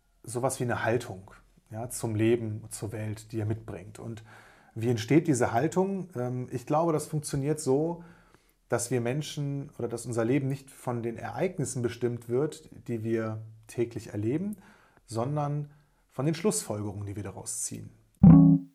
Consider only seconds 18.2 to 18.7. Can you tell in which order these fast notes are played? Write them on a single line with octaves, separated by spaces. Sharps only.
G3 E3 B3 C#4